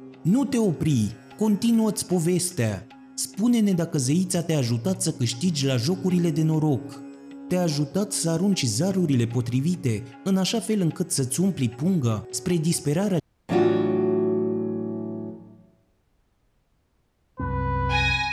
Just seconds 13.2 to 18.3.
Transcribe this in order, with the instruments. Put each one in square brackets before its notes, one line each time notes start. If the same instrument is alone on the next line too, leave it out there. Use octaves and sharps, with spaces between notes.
[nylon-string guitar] A2 E3 F#3 D4 F4 F#4
[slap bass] C2 F#2 C4 [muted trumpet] B4
[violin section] G#5 A#6